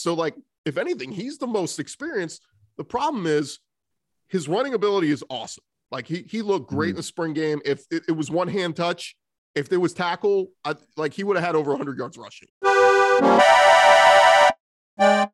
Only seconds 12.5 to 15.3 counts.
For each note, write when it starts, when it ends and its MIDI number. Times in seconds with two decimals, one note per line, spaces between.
12.64 13.19 67
12.64 13.19 71
13.21 13.37 53
13.21 13.37 55
13.21 13.37 58
13.21 13.37 61
13.38 14.49 74
13.38 14.49 76
13.38 14.49 78
13.38 14.49 79
13.38 14.49 82
13.38 14.49 83
15.00 15.23 56
15.00 15.23 74
15.00 15.23 79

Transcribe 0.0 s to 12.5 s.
So, like, if anything, he's the most experienced. The problem is his running ability is awesome. Like, he, he looked great mm-hmm. in the spring game. If it, it was one hand touch, if there was tackle, I, like, he would have had over 100 yards rushing.